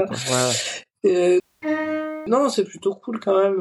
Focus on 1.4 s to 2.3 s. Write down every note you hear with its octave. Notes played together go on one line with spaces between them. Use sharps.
D#4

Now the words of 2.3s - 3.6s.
non, c'est plutôt cool quand même.